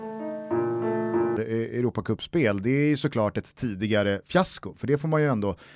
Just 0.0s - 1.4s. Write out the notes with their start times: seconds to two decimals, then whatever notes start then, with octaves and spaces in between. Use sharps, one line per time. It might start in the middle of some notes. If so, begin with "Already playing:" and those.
Already playing: A3
0.19 D#4
0.51 A#2
0.82 A3
1.14 A#2